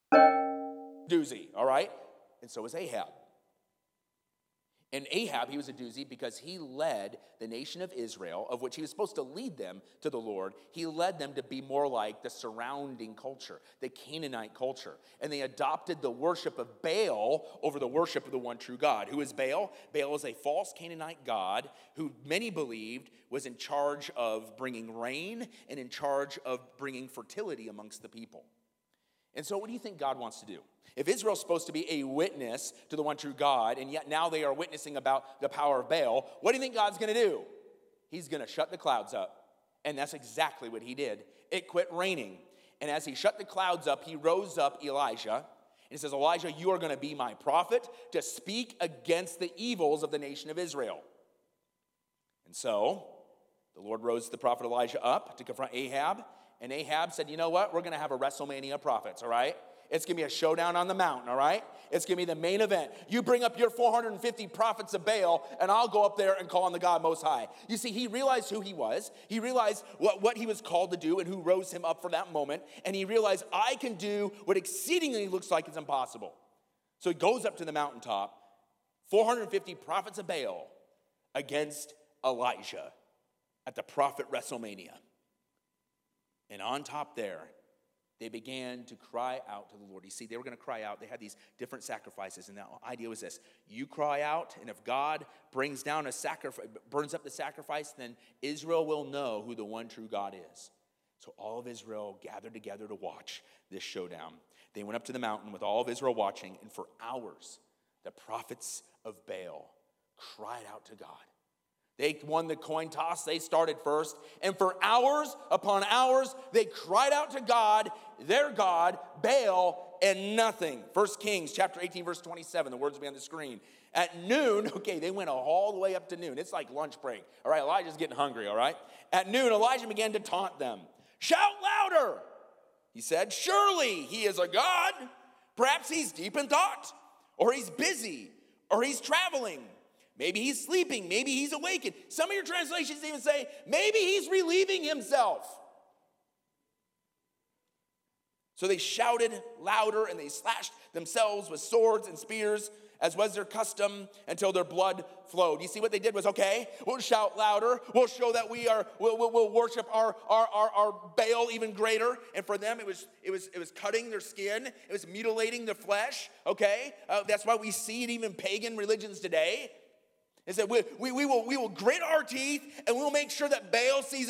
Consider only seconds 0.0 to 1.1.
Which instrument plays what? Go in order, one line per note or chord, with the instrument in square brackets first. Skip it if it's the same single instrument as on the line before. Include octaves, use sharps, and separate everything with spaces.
[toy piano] C#4 A#4 C#5 D#5 G5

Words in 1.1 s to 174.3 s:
doozy, all right? And so was Ahab. And Ahab, he was a doozy because he led the nation of Israel, of which he was supposed to lead them to the Lord. He led them to be more like the surrounding culture, the Canaanite culture. And they adopted the worship of Baal over the worship of the one true God. Who is Baal? Baal is a false Canaanite god who many believed was in charge of bringing rain and in charge of bringing fertility amongst the people. And so, what do you think God wants to do? If Israel's supposed to be a witness to the one true God, and yet now they are witnessing about the power of Baal, what do you think God's gonna do? He's gonna shut the clouds up. And that's exactly what he did. It quit raining. And as he shut the clouds up, he rose up Elijah. And he says, Elijah, you are gonna be my prophet to speak against the evils of the nation of Israel. And so, the Lord rose the prophet Elijah up to confront Ahab. And Ahab said, You know what? We're going to have a WrestleMania of prophets, all right? It's going to be a showdown on the mountain, all right? It's going to be the main event. You bring up your 450 prophets of Baal, and I'll go up there and call on the God Most High. You see, he realized who he was. He realized what, what he was called to do and who rose him up for that moment. And he realized, I can do what exceedingly looks like is impossible. So he goes up to the mountaintop, 450 prophets of Baal against Elijah at the prophet WrestleMania. And on top there, they began to cry out to the Lord. You see, they were going to cry out. They had these different sacrifices, and the idea was this: you cry out, and if God brings down a sacrifice, burns up the sacrifice, then Israel will know who the one true God is. So all of Israel gathered together to watch this showdown. They went up to the mountain with all of Israel watching, and for hours, the prophets of Baal cried out to God. They won the coin toss, they started first. And for hours upon hours, they cried out to God, their God, Baal, and nothing. First Kings chapter 18, verse 27, the words will be on the screen. At noon, okay, they went all the way up to noon. It's like lunch break. All right, Elijah's getting hungry, all right? At noon, Elijah began to taunt them. Shout louder, he said. Surely he is a God. Perhaps he's deep in thought, or he's busy, or he's traveling Maybe he's sleeping. Maybe he's awakened. Some of your translations even say, maybe he's relieving himself. So they shouted louder and they slashed themselves with swords and spears as was their custom, until their blood flowed. You see what they did was okay, we'll shout louder, we'll show that we are, we'll, we'll, worship our, our, our, our Baal even greater. And for them, it was, it was, it was cutting their skin, it was mutilating the flesh, okay? Uh, that's why we see it even pagan religions today. Is that we, we, we, will, we will grit our teeth and we'll make sure that Baal sees